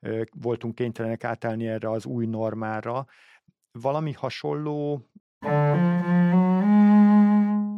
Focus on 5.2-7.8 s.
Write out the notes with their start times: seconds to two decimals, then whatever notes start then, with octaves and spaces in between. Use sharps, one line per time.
5.44 D3
5.74 F3
6.02 F3
6.32 F#3
6.62 G#3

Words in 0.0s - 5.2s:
voltunk kénytelenek átállni erre az új normára. Valami hasonló